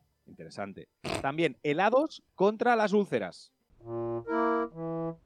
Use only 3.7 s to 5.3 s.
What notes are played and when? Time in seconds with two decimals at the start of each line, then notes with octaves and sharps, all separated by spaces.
3.81 A#2
4.27 A#3 E4 A#4
4.73 E3